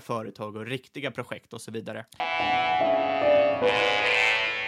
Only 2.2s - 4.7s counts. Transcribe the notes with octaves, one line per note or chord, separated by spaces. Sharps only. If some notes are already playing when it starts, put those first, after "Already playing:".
Already playing: E3 F#5
F#5
C#3 E5
D5
G#2 B4
A2